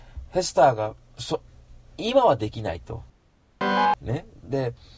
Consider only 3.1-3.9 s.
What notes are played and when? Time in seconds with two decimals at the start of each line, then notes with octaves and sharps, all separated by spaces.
3.61 G3 B3 C5
3.77 G#5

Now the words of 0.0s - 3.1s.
ヘスターが、そ、今はできないと。